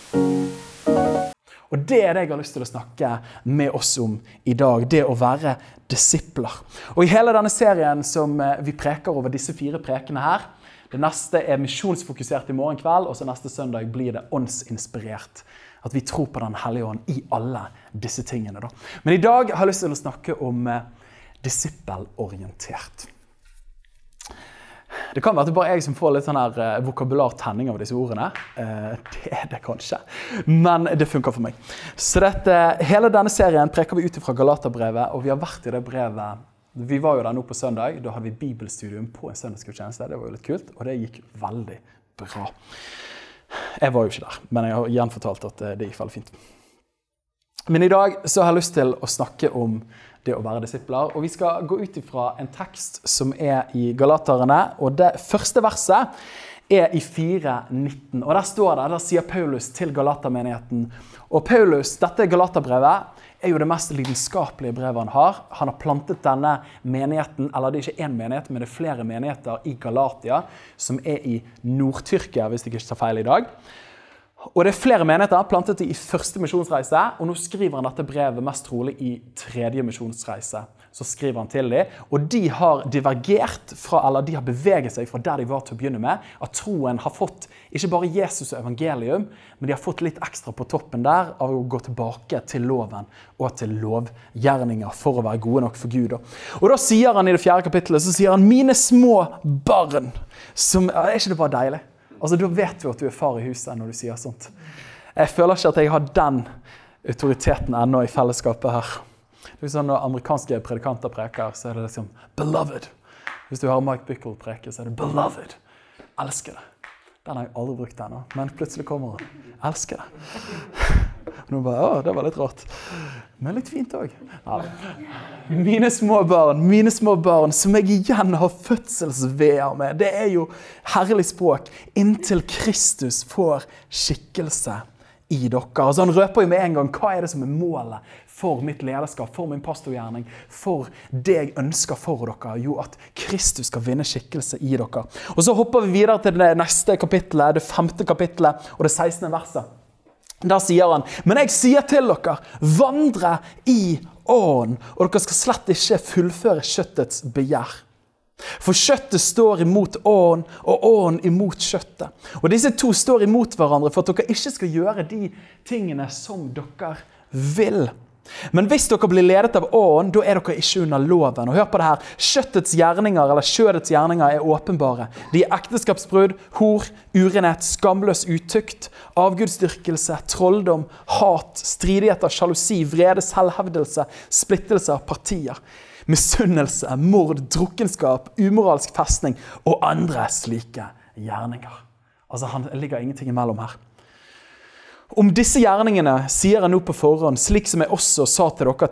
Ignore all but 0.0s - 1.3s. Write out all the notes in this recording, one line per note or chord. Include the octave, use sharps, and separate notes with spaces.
C#3 F#3 C#4 A#4
D#3 A#3 C#4 A#4 D#5
C#5 F#5
A#4 D#5
C#5 F#5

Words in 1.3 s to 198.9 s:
Og Det er det jeg har lyst til å snakke med oss om i dag. Det å være disipler. Og I hele denne serien som eh, vi preker over disse fire prekene her, det neste er misjonsfokusert i morgen kveld, og så neste søndag blir det åndsinspirert. At vi tror på Den hellige ånd i alle disse tingene. Da. Men i dag har jeg lyst til å snakke om eh, disippelorientert. Det kan være at det bare er jeg som får litt sånn her eh, vokabulartenning av disse ordene. Eh, det er det kanskje, men det funker for meg. Så dette, Hele denne serien preker vi ut fra Galaterbrevet, og vi har vært i det brevet Vi var jo der nå på søndag. Da hadde vi bibelstudium på en søndagsgudstjeneste. Det var jo litt kult, og det gikk veldig bra. Jeg var jo ikke der, men jeg har gjenfortalt at eh, det gikk veldig fint. Men i dag så har jeg lyst til å snakke om det å være disipler. Og vi skal gå ut ifra en tekst som er i Galaterne. Og det første verset er i 4.19. Og der står det, der sier Paulus til Galatermenigheten Og Paulus, dette Galaterbrevet er jo det mest lidenskapelige brevet han har. Han har plantet denne menigheten, eller det er ikke én menighet, men det er flere menigheter i Galatia, som er i Nord-Tyrkia, hvis jeg ikke tar feil i dag. Og det er flere menigheter plantet i første misjonsreise, og nå skriver han dette brevet mest trolig i tredje misjonsreise. Så skriver han til dem, og de har divergert fra, eller de har beveget seg fra der de var til å begynne med. At troen har fått ikke bare Jesus og evangelium, men de har fått litt ekstra på toppen der av å gå tilbake til loven og til lovgjerninger for å være gode nok for Gud. Og da sier han i det fjerde kapittelet så sier han, mine små barn som, Er ikke det bare deilig? Altså, Da vet du at du er far i huset når du sier sånt. Jeg føler ikke at jeg har den autoriteten ennå i fellesskapet her. Det er sånn Når amerikanske predikanter preker, så er det liksom 'beloved'. Hvis du hører Mike Bickle preke, så er det 'beloved'. Elsker det. Den har jeg aldri brukt ennå, men plutselig kommer den. Elsker det. Og nå bare, å, Det var litt rart. Men litt fint òg. Ja. Mine små barn, mine små barn, som jeg igjen har fødselsveer med. Det er jo herlig språk. Inntil Kristus får skikkelse i dere. Altså Han røper jo med en gang hva er det som er målet for mitt lederskap, for min pastorgjerning, for det jeg ønsker for dere. Jo, at Kristus skal vinne skikkelse i dere. Og Så hopper vi videre til det neste kapittelet, det femte kapittelet og det 16. verset. Der sier han, men jeg sier til dere, vandre i ånden, og dere skal slett ikke fullføre kjøttets begjær. For kjøttet står imot ånden, og ånden imot kjøttet. Og disse to står imot hverandre for at dere ikke skal gjøre de tingene som dere vil. Men hvis dere blir ledet av Ånden, da er dere ikke under loven. Og hør på det her. Kjøttets gjerninger eller kjødets gjerninger er åpenbare. De er ekteskapsbrudd, hor, urenhet, skamløs utukt, avgudsdyrkelse, trolldom, hat, stridigheter, sjalusi, vrede, selvhevdelse, splittelse av partier. Misunnelse, mord, drukkenskap, umoralsk festning og andre slike gjerninger. Altså, Han ligger ingenting imellom her. Om disse gjerningene sier jeg nå på forhånd, slik som jeg også sa til dere